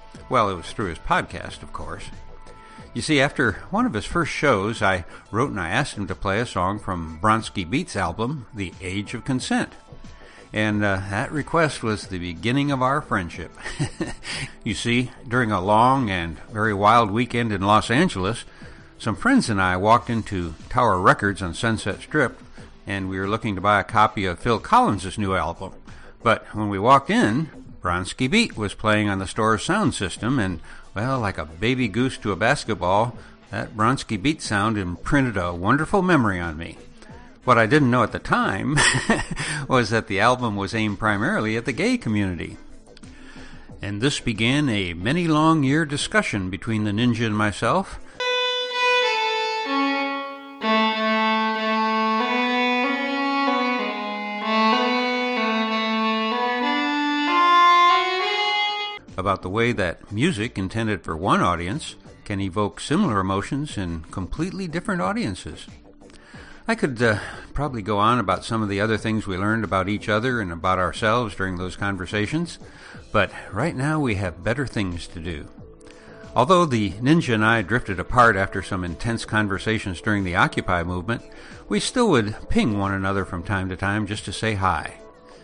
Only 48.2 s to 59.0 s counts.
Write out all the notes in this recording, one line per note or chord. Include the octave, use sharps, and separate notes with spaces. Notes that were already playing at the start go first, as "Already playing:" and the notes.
Already playing: B4
B4
A4
C#4
A3
A3
A3
B3
C#4
B3
G#3
A3
B3
A3
A3
B3
D4
F4
F#4
G#4